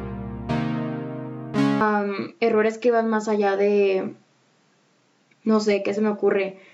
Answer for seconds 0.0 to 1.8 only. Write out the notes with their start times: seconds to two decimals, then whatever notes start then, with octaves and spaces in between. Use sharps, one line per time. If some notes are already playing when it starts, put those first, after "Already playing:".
Already playing: C2 A#2 G3 A#3 F4
0.49 C3 D#3 A#3 D#4
1.54 C#3 G#3 C#4